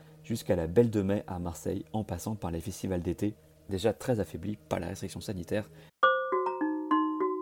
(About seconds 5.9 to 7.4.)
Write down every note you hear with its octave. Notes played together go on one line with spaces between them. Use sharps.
C5 D6
F#4
A#5
D#4
D#4 C6
F#4